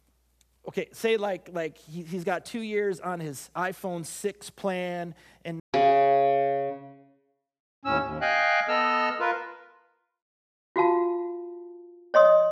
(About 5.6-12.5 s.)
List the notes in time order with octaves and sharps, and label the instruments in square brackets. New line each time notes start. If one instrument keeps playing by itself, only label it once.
[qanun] C#3
[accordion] D#2 A2 C#4 E6
D#2
D#5 F5 G5 G#5 F#6
B3 A4 D#5 E6 F6
F4 A#4 B4
[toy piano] F4 F#4 F5 A5
C#5 D#5 C6 D#6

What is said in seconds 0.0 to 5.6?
okay say like like he, has got two years on his iphone 6 plan and